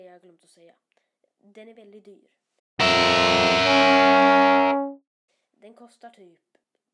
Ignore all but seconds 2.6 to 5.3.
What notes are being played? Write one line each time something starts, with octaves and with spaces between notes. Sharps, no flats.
F2 A#4 E5
C#4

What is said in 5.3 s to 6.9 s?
Den kostar typ